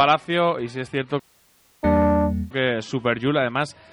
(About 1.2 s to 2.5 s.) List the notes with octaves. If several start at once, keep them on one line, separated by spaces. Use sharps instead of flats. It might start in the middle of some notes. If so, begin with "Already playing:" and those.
E2 G3 A#3 D4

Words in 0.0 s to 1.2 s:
Palacio y sí es cierto